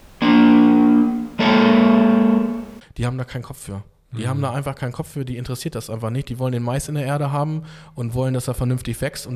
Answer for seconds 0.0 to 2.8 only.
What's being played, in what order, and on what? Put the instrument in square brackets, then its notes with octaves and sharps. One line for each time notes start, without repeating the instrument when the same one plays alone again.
[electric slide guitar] A#3 D4
G#3 A#3 A4 C#5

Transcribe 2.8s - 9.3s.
die haben da keinen Kopf für. Die haben da einfach keinen Kopf für, die interessiert das einfach nicht. Die wollen den Mais in der Erde haben und wollen, dass er vernünftig wächst und